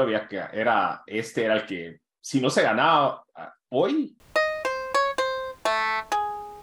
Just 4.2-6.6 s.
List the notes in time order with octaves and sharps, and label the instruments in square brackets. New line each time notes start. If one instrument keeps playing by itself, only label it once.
[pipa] D#5
C5
C#5
C5
A3
G#4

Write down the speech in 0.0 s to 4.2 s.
había que, era, este era el que, si no se ganaba ah, hoy,